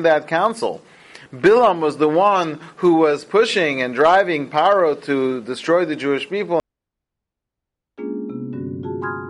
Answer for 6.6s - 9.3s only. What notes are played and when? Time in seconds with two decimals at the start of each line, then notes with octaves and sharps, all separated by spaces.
7.98 G#3 A#3 C#4 D4 F4 G#4
8.30 C3 B3
8.53 G2 D3 F#3 C#4 F#4
8.83 F4 F#4 G#4 A5
9.01 G#5 B5 C6 D#6 F6 G#6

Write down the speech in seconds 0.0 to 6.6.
that council. Bilam was the one who was pushing and driving Paro to destroy the Jewish people